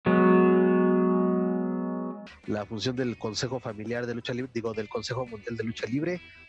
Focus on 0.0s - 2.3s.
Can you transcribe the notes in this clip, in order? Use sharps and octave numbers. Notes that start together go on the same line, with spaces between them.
F#3 G#3 B3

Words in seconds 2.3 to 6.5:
la función del Consejo Familiar de Lucha Libre, digo, del Consejo Mundial de Lucha Libre,